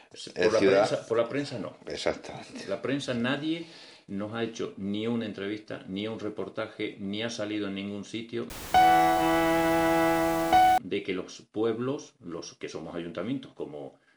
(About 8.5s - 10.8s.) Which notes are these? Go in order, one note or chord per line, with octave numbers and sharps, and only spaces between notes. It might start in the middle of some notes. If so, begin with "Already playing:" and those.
E3 F#5
E3
F#5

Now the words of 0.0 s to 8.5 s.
por, la prensa, por la prensa no. Exactamente. La prensa nadie nos ha hecho ni una entrevista, ni un reportaje, ni ha salido en ningún sitio